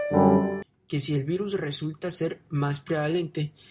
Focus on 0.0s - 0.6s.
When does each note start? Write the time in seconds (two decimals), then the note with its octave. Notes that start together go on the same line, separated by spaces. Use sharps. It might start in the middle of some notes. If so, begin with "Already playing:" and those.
Already playing: D5
0.10 F#2 D3 G3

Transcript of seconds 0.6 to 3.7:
que si el virus resulta ser más prevalente,